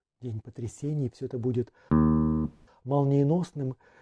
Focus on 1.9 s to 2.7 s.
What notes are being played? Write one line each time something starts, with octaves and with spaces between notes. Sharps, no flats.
D#2